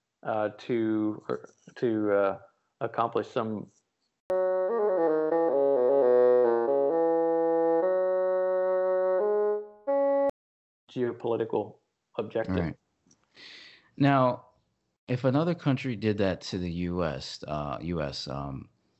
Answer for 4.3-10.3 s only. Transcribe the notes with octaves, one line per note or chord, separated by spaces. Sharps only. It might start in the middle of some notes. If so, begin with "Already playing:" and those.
Already playing: F#3
A#3
G#3
F#3
E3
D#3
E3
B2
C#3
B2
C#3
B2
A#2
C#3
E3
F#3
G#3
C#4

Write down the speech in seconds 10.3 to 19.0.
geopolitical objective. Right. Now, if another country did that to the U.S., uh, U.S., um,